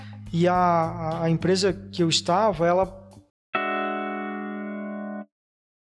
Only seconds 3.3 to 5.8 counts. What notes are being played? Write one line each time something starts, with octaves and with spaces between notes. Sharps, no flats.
G#3 D4 F#4 E5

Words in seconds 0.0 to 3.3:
E a, a empresa que eu estava, ela